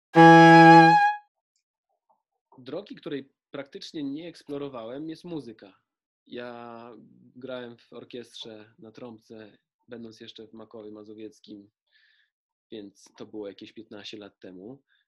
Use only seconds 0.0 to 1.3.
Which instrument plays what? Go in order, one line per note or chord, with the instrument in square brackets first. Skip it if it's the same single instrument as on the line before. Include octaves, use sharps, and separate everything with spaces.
[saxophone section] E3 [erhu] G#5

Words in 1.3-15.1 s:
Drogi, której praktycznie nie eksplorowałem, jest muzyka. Ja grałem w orkiestrze na trąbce, będąc jeszcze w Makowie Mazowieckim, więc to było jakieś 15 lat temu.